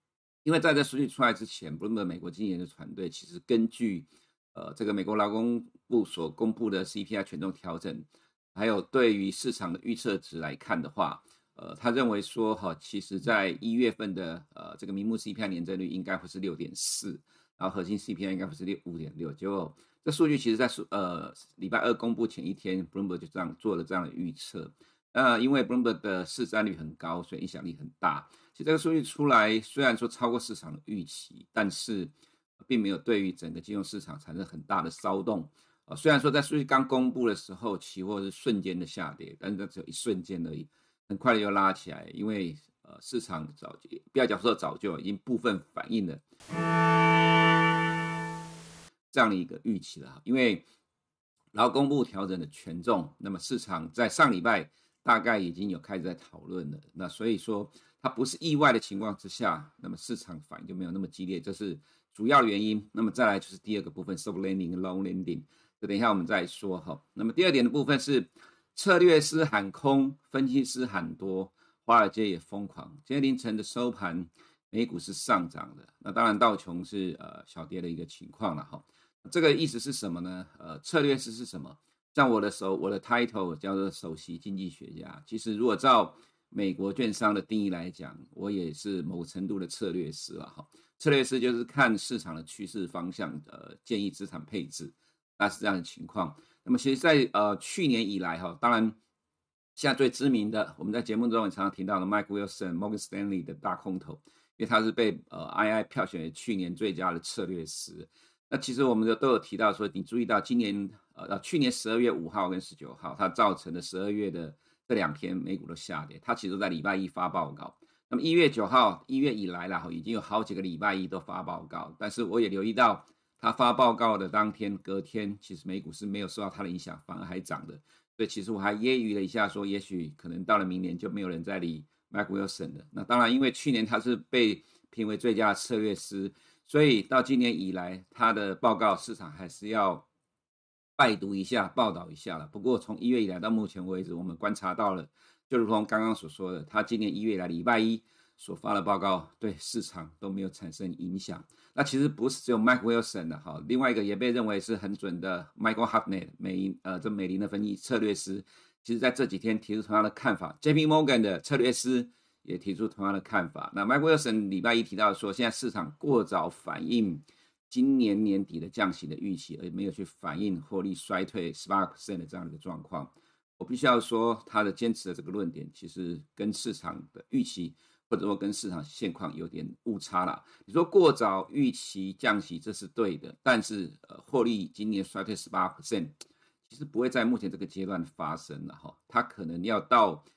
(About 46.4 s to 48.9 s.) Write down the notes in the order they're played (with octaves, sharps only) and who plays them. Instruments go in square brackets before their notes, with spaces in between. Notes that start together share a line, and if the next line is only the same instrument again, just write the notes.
[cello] E3 A4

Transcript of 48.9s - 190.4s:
这样的一个预期了。因为劳工部调整的权重，那么市场在上礼拜大概已经有开始在讨论了。那所以说它不是意外的情况之下，那么市场反应就没有那么激烈，这是主要原因。那么再来就是第二个部分，soft landing、low landing，这等一下我们再说哈。那么第二点的部分是策略师喊空，分析师喊多。华尔街也疯狂，今天凌晨的收盘，美股是上涨的。那当然道琼是呃小跌的一个情况了哈。这个意思是什么呢？呃，策略师是什么？像我的首我的 title 叫做首席经济学家。其实如果照美国券商的定义来讲，我也是某程度的策略师了哈。策略师就是看市场的趋势方向，呃，建议资产配置，那是这样的情况。那么其实在，在呃去年以来哈，当然。现在最知名的，我们在节目中也常常提到的，Mike Wilson、Morgan Stanley 的大空头，因为他是被呃 II 票选为去年最佳的策略师。那其实我们都有提到说，你注意到今年呃去年十二月五号跟十九号，它造成的十二月的这两天美股都下跌，它其实都在礼拜一发报告。那么一月九号一月以来了，已经有好几个礼拜一都发报告，但是我也留意到，他发报告的当天隔天，其实美股是没有受到它的影响，反而还涨的。所以其实我还揶揄了一下，说也许可能到了明年就没有人再理 Mike Wilson 了。那当然，因为去年他是被评为最佳策略师。所以到今年以来，他的报告市场还是要拜读一下、报道一下了。不过从一月以来到目前为止，我们观察到了，就如同刚刚所说的，他今年一月以来礼拜一所发的报告对市场都没有产生影响。那其实不是只有 Mike Wilson 的哈，另外一个也被认为是很准的 Michael Hartnett 美呃这美林的分析策略师，其实在这几天提出同样的看法。JP Morgan 的策略师。也提出同样的看法。那 Mike Wilson 礼拜一提到说，现在市场过早反映 今年年底的降息的预期，而没有去反映获利衰退十八 percent 的这样的一个状况。我必须要说，他的坚持的这个论点，其实跟市场的预期，或者说跟市场现况有点误差了。你说过早预期降息，这是对的，但是呃，获利今年衰退十八 percent，其实不会在目前这个阶段发生了哈，它可能要到。